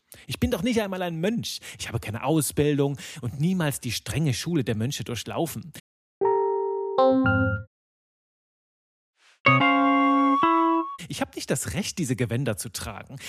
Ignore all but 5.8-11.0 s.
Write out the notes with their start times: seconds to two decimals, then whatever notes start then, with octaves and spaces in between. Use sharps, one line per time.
6.21 G4 A4 A#5
6.98 C4
7.24 F2 G#2 F6
9.46 C3 C#5 D#6
9.60 C#4 C5 F5 C#6
10.43 E4